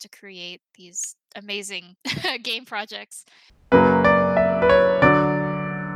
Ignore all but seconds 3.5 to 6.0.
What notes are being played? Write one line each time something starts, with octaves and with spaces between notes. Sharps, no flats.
F#2 C#3 F#3 A#3 B4
D5
E5
B4
C#5
D3 F#3 D5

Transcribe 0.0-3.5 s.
to create these amazing game projects,